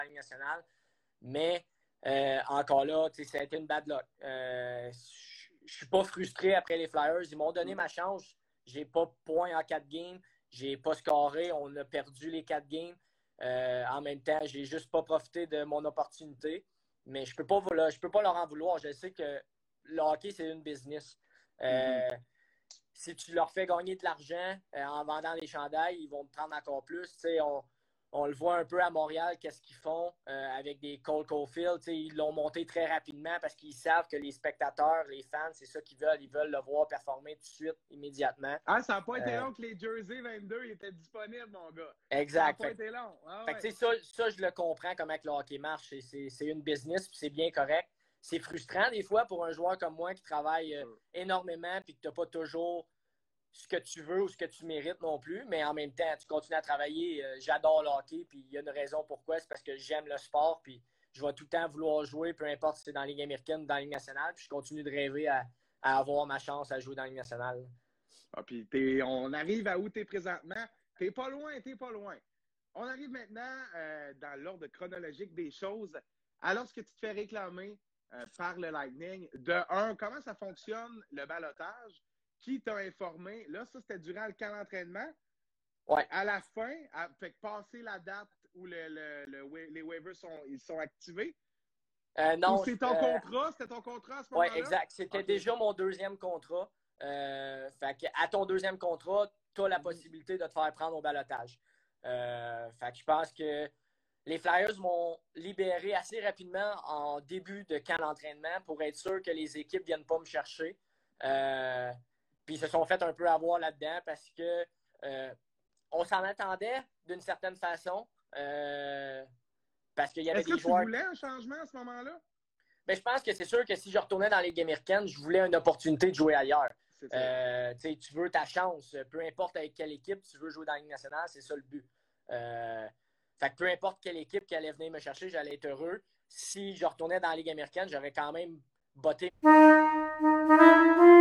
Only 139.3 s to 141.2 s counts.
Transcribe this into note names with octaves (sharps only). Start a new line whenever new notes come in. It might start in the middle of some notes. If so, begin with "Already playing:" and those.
D#4
D#4
D#4
E4
F4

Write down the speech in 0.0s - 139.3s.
la Ligue nationale, mais encore là, ça a été une bad luck. Je suis pas frustré après les Flyers. Ils m'ont donné ma chance. J'ai pas de points en quatre games. J'ai pas scoré. On a perdu les quatre games. Euh, en même temps, j'ai juste pas profité de mon opportunité. Mais je peux pas je peux pas leur en vouloir. Je sais que le hockey, c'est une business. Mm-hmm si tu leur fais gagner de l'argent euh, en vendant les chandails, ils vont te prendre encore plus. On, on, le voit un peu à Montréal, qu'est-ce qu'ils font euh, avec des Cole Caulfield. Ils l'ont monté très rapidement parce qu'ils savent que les spectateurs, les fans, c'est ça qu'ils veulent. Ils veulent le voir performer tout de suite, immédiatement. Ah, ça n'a pas été euh, long que les Jersey 22 étaient disponibles, mon gars. Exact. Ça n'a pas été long. Ah ça, ça, je le comprends comment le hockey marche. C'est une business, c'est bien correct c'est frustrant des fois pour un joueur comme moi qui travaille euh, énormément et que tu n'as pas toujours ce que tu veux ou ce que tu mérites non plus, mais en même temps, tu continues à travailler. Euh, j'adore le hockey, puis il y a une raison pourquoi, c'est parce que j'aime le sport, puis je vais tout le temps vouloir jouer, peu importe si c'est dans la Ligue américaine ou dans la Ligue nationale, puis je continue de rêver à, avoir ma chance à jouer dans la Ligue nationale. Ah, puis on arrive à où tu es présentement? Tu pas loin, tu pas loin. On arrive maintenant euh, dans l'ordre chronologique des choses. Alors que tu te fais réclamer euh, par le Lightning. De un, comment ça fonctionne le balotage? Qui t'a informé? Là, ça, c'était durant le camp d'entraînement. Ouais. À la fin, à, fait passer la date où les waivers sont, ils sont activés? Euh, non. C'est ton euh, contrat? C'était ton contrat à ce moment-là? Oui, exact. C'était déjà mon deuxième contrat. fait à ton deuxième contrat, tu as la possibilité de te faire prendre au balotage. fait que je pense que les Flyers m'ont libéré assez rapidement en début de camp d'entraînement pour être sûr que les équipes ne viennent pas me chercher. Euh, puis ils se sont fait un peu avoir là-dedans parce que euh, on s'en attendait d'une certaine façon. Euh, parce qu'il y avait Est-ce des que tu voulais un changement à ce moment-là? Ben, je pense que c'est sûr que si je retournais dans les Ligue américaine, je voulais une opportunité de jouer ailleurs. tu veux ta chance, peu importe avec quelle équipe tu veux jouer dans la Ligue nationale, c'est ça le but. Fait que peu importe quelle équipe qui allait venir me chercher, j'allais être heureux. Si je retournais dans la Ligue américaine, j'aurais quand même botté